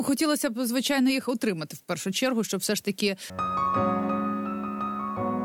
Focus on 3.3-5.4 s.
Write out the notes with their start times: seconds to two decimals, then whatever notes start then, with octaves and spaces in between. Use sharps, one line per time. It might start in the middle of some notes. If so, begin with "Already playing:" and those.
Already playing: F#2
3.39 D#6
3.57 C#6
3.74 G#2 F#3 C#4 D#6
4.09 D#6
4.45 E6
4.63 D#6
4.81 D#6
4.99 C#6
5.16 G#2 F#3 B3 C#6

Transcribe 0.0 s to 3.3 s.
хотілося б звичайно їх отримати в першу чергу, щоб все ж таки